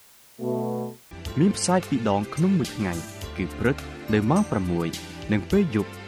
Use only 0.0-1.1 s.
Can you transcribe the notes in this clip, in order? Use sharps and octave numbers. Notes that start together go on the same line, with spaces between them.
B2 A3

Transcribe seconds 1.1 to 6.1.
មានផ្សាយពីរដងក្នុងមួយថ្ងៃគឺព្រឹកនៅម៉ោង 6និងពេលយប់